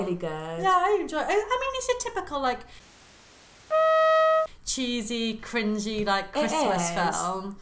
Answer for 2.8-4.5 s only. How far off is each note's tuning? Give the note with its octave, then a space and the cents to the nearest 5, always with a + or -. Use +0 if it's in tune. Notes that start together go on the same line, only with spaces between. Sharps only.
D#5 +40